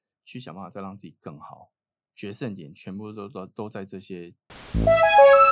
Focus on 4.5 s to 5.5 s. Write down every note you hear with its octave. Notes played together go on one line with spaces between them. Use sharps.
A1
E5
G#5
C#5
E6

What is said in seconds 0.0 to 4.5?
去想办法再让自己更好？决胜点全部都都都在这些